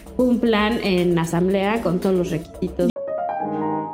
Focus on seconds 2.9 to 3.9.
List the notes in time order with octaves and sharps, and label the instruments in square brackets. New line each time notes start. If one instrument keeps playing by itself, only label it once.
[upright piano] C#5
D#5
F5
G5
[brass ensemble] G2 D#3 G#3 [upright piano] G#5
[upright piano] A#5